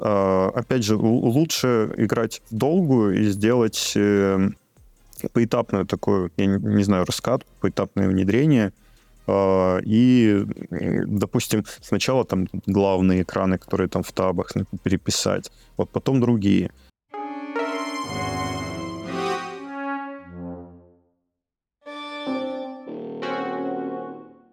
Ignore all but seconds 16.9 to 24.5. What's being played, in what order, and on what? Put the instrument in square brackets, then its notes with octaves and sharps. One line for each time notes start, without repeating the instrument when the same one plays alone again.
[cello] C#4 D4 [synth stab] G#4
[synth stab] A#4 E5 [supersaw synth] C6
[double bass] G#1 E2 [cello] C#4 F#4
[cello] F3 E4
[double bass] F3 C4 [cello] A3 [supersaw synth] F#4 G4 D#6
[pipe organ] C#4
F2
[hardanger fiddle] D4 D5
[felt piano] C4
[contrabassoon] D#1
[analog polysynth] C4 C#4 F#4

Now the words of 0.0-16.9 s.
А, опять же, лучше играть в долгую и сделать э, поэтапную такую, я не, знаю, раскат, поэтапное внедрение, и, допустим, сначала там главные экраны, которые там в табах, переписать, вот потом другие.